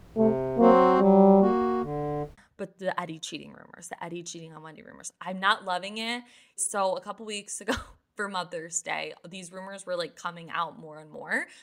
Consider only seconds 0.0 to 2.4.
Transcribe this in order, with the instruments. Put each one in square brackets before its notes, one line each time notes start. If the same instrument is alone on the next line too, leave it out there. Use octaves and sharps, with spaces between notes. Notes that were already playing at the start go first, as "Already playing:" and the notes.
[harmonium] C3 [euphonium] A3
[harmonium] F#3 C4 F#4 C5 [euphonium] A#3
[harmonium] F#3 [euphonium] G3
[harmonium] A#3 F#4
D3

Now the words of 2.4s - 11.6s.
but the Eddie cheating rumors, the Eddie cheating on Wendy rumors. I'm not loving it. So a couple weeks ago, for Mother's Day, these rumors were like coming out more and more